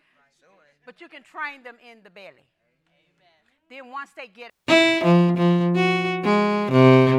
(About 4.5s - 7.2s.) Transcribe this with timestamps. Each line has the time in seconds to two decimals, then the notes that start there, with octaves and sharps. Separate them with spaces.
4.69 E4
5.05 F3
5.37 F3
5.76 F#4
6.25 G#3
6.72 C3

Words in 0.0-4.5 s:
But you can train them in the belly. Then once they get